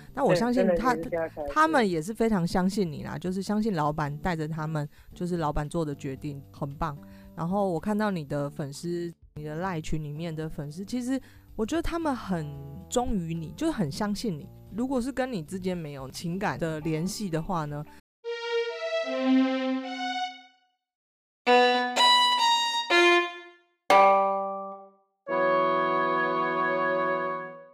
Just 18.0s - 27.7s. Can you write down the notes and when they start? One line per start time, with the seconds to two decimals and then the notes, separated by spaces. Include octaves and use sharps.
18.23 A#4
18.68 E5
19.03 C4
19.81 F#5
21.46 B3
21.96 B5
22.39 A#5
22.90 F4
23.90 G3
25.29 E3 F#3 B3 C#5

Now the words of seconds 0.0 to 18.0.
那我相信他他们也是非常相信你啦，就是相信老板带着他们，就是老板做的决定很棒。然后我看到你的粉丝，你的赖群里面的粉丝，其实我觉得他们很忠于你，就是很相信你。如果是跟你之间没有情感的联系的话呢，